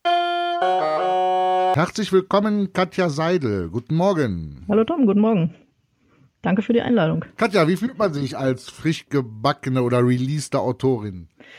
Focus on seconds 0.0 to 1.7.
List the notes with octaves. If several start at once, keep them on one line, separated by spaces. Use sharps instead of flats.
F4
F#3
D#3
F#3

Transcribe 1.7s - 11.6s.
Herzlich willkommen, Katja Seidel. Guten Morgen. Hallo Tom, guten Morgen. Danke für die Einladung. Katja, wie fühlt man sich als frisch gebackene oder releaste Autorin?